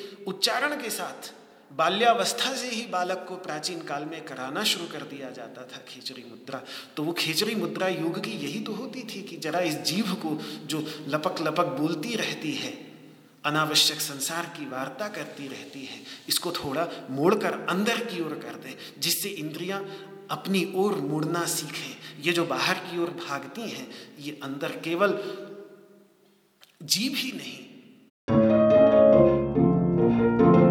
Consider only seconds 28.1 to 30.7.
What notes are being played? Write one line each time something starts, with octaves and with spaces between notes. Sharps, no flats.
A2 C#5
D#5
A3 C#4 D#5
D#5
C#5
C#2 C5
C3 F3 A4
A#1 A#4
A#4
A2 F3 A3 C4 A4
C5